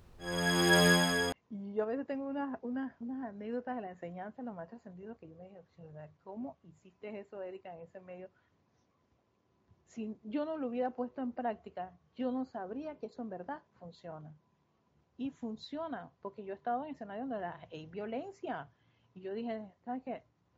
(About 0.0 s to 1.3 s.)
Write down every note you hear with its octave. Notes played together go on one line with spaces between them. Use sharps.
F2 G#6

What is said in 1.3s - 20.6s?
Y yo a veces tengo unas, unas, anécdotas de la enseñanza de los maestros ascendidos que yo me dije, ¿cómo hiciste eso, Erika, en ese medio? Si yo no lo hubiera puesto en práctica, yo no sabría que eso en verdad funciona. Y funciona, porque yo he estado en escenarios donde hay violencia. Y yo dije, ¿sabes qué?